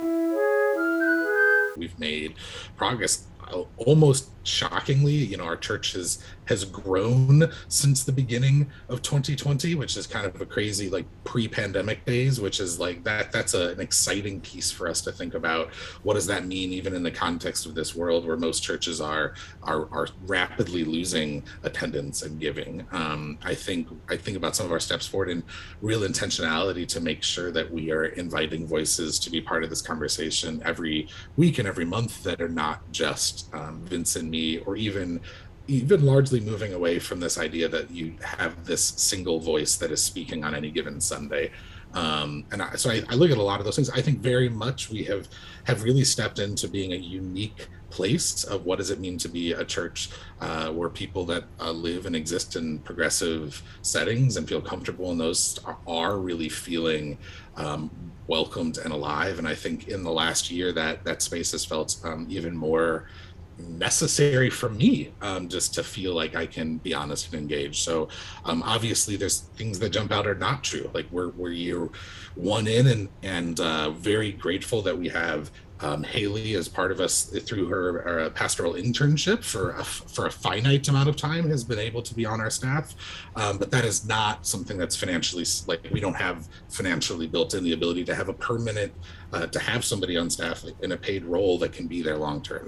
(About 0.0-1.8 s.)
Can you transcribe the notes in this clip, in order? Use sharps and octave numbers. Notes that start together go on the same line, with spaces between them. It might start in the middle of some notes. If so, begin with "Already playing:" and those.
Already playing: E4
G#4 C#5
E4 F6
G6
F#6
G#4 B4
G6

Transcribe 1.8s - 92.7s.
we've made progress almost shockingly, you know, our church has has grown since the beginning of 2020, which is kind of a crazy like pre-pandemic days, which is like that that's a, an exciting piece for us to think about. What does that mean even in the context of this world where most churches are are are rapidly losing attendance and giving? Um, I think I think about some of our steps forward in real intentionality to make sure that we are inviting voices to be part of this conversation every week and every month that are not just um, Vince and me, or even even largely moving away from this idea that you have this single voice that is speaking on any given Sunday. Um, and I, so I, I, look at a lot of those things. I think very much we have have really stepped into being a unique place of what does it mean to be a church uh, where people that uh, live and exist in progressive settings and feel comfortable in those are really feeling um, welcomed and alive. And I think in the last year that that space has felt um, even more necessary for me um, just to feel like I can be honest and engaged. So um, obviously there's things that jump out are not true. Like we're, we're year one in and, and uh, very grateful that we have um, Haley as part of us through her uh, pastoral internship for a, for a finite amount of time has been able to be on our staff, um, but that is not something that's financially like we don't have financially built in the ability to have a permanent uh, to have somebody on staff in a paid role that can be there long term.